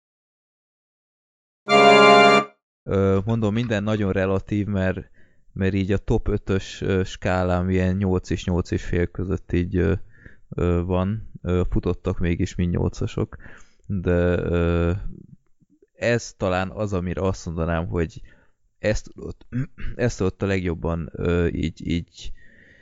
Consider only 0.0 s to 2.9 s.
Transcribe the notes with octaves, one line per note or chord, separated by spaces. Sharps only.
G2 C#3 G#3 F5 D6 F6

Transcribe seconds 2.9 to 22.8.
Mondom, minden nagyon relatív, mert, mert így a top 5-ös ö, skálám ilyen 8 és 8 és fél között így van. Futottak mégis mind 8-asok. De ez talán az, amire azt mondanám, hogy ezt tudott, ezt tudott a legjobban ö, így, így